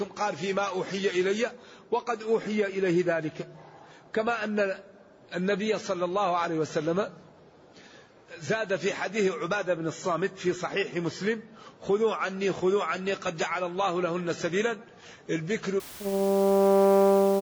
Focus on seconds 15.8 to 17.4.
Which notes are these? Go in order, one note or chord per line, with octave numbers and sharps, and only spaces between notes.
G3